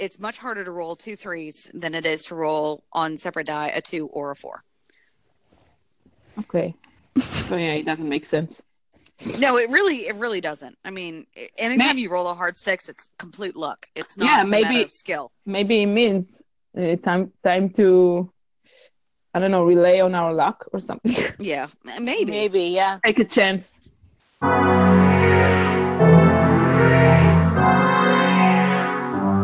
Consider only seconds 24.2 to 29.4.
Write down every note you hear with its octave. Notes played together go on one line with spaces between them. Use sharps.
F#2 C#3 F#3 B3 B4
A#4
F2 C3 E3 A3 A4
A#4
C#3 F#3 B3 C5
G2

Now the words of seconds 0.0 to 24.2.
it's much harder to roll two threes than it is to roll on separate die a two or a four. Okay. So yeah, it doesn't make sense. No, it really, it really doesn't. I mean, anytime you roll a hard six, it's complete luck. It's not Yeah, a maybe- of skill. Maybe it means uh, time time to I don't know, relay on our luck or something. Yeah, maybe. Maybe, yeah. Take a chance.